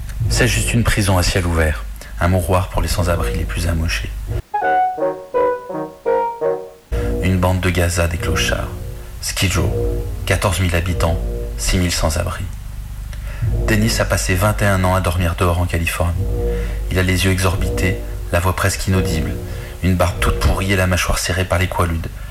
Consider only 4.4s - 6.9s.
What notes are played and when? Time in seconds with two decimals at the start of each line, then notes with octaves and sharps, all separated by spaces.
4.54 G#5
4.62 D#2 F#5
4.98 D#3 F#3
5.33 D#2 B4
5.70 D#3 F#3
6.05 G#2 A#4
6.41 D#3 F#3